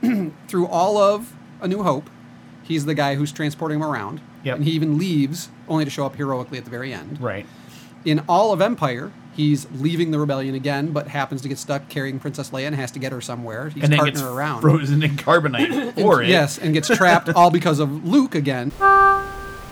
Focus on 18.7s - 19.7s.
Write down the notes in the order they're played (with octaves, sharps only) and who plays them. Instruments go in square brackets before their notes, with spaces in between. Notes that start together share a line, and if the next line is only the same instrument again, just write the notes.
[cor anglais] G4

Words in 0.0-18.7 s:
through all of A New Hope, he's the guy who's transporting him around. Yep. And he even leaves only to show up heroically at the very end. right. In all of Empire, he's leaving the rebellion again, but happens to get stuck carrying Princess Leia and has to get her somewhere. He's and then gets her around. frozen in carbonite for it. Yes, and gets trapped all because of Luke again.